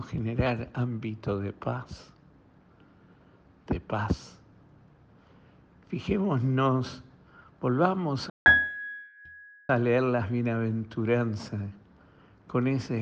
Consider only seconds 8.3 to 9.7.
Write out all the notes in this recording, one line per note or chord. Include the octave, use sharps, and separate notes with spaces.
G#6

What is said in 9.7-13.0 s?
a leer las bienaventuranzas con ese